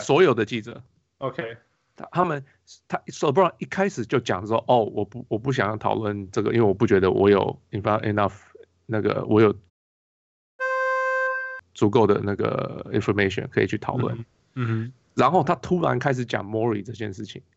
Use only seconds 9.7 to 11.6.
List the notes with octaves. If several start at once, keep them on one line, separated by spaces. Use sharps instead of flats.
C5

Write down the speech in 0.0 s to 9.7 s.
所有的记者。OK，他他们 他 LeBron 一开始就讲说，哦，我不我不想要讨论这个，因为我不觉得我有 enough 那个我有